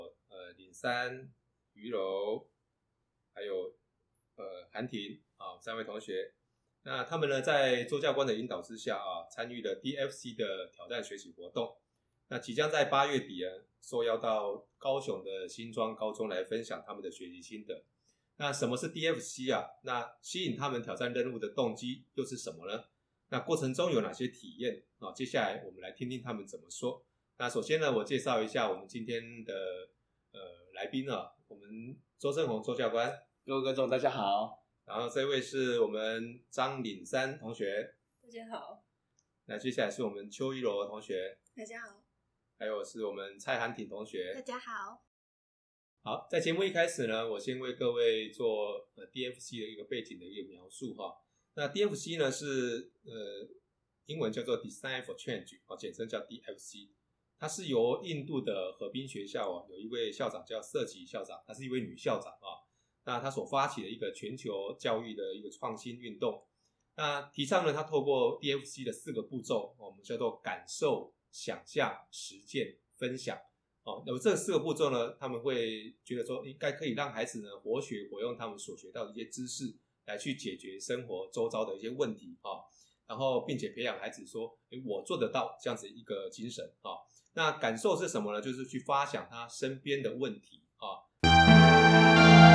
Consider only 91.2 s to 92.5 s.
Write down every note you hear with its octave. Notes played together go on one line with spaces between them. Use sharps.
E2 G5
E3 A3
E2
E3 A3
E2 F5
E3